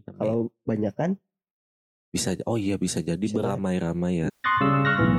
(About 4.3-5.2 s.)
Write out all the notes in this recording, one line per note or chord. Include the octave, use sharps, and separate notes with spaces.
C6 C#6 D#6 F#6 A6 A#6
C#3 G3 E6
C#6 F6 F#6 A#6
B1 A2 E3 B3 A#6